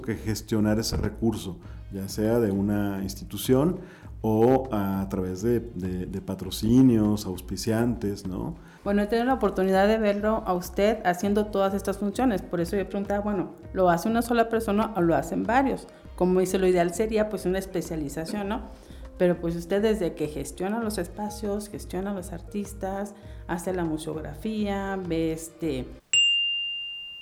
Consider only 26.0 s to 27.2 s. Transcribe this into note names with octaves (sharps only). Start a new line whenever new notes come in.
F7